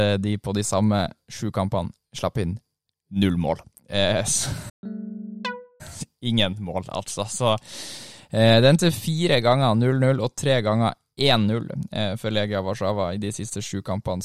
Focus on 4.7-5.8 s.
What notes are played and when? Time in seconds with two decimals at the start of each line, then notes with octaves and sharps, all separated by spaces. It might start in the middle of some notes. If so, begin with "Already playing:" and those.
4.83 G3 A3
5.45 B4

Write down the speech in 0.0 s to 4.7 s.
de på de samme sju kampene slapp inn null mål. Eh,